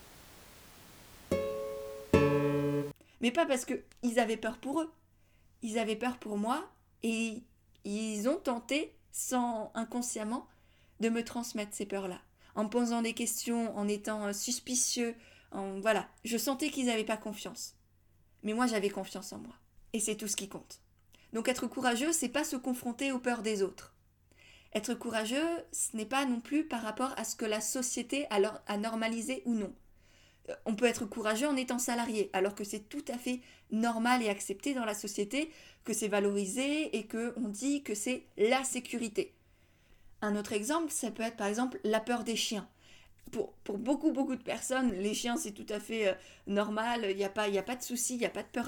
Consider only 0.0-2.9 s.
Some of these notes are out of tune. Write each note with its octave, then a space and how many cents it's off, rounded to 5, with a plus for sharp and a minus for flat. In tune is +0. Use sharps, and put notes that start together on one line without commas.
A4 -35 C#5 -15
D3 -35 A4 +5 C#5 +0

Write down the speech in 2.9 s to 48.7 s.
Mais pas parce qu'ils avaient peur pour eux. Ils avaient peur pour moi et ils ont tenté, sans inconsciemment, de me transmettre ces peurs-là. En me posant des questions, en étant euh, suspicieux, en voilà. Je sentais qu'ils n'avaient pas confiance. Mais moi j'avais confiance en moi. Et c'est tout ce qui compte. Donc être courageux, c'est pas se confronter aux peurs des autres. Être courageux, ce n'est pas non plus par rapport à ce que la société a normalisé ou non. Euh, on peut être courageux en étant salarié, alors que c'est tout à fait normal et accepté dans la société, que c'est valorisé et que on dit que c'est la sécurité. Un autre exemple, ça peut être par exemple la peur des chiens. Pour, beaucoup, beaucoup de personnes, les chiens, c'est tout à fait euh, normal, il n'y a, pas, a pas de souci, il n'y a pas de peur